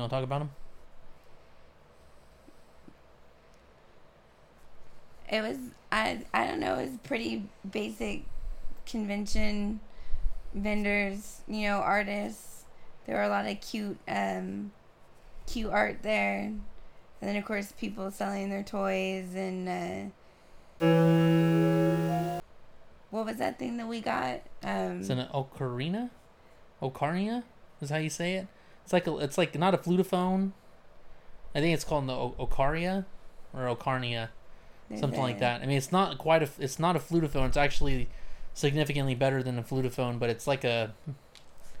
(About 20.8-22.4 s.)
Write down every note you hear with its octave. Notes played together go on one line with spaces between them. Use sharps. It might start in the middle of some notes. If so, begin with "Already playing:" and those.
Already playing: E3 C#5
E4
E4
G#4
C#5
F4
F5